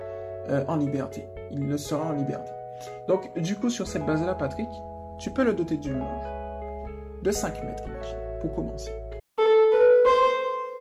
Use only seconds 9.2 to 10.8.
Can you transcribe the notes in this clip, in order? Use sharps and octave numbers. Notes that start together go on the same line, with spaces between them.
A4
B4
C5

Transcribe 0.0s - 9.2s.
euh, en liberté. Il le sera en liberté. Donc, du coup, sur cette base-là, Patrick, tu peux le doter d'une longe de 5 mètres, imagine, pour commencer.